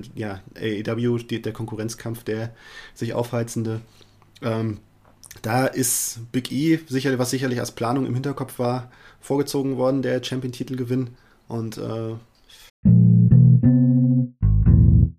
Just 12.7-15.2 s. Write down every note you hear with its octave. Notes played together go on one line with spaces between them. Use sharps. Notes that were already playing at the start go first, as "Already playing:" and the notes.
A#2 F3 G#3
B2 E3 A3
C3 B3 C4
G#1
B1 E2 A2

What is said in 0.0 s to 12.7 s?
ja, AEW, die, der Konkurrenzkampf, der sich aufheizende. Ähm, da ist Big E, sicher, was sicherlich als Planung im Hinterkopf war, vorgezogen worden, der Champion-Titelgewinn. Und äh,